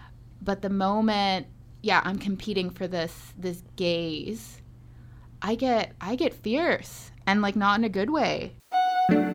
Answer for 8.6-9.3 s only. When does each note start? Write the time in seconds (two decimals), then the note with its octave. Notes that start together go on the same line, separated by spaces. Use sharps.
8.72 F#5
9.09 F#3 A3 D4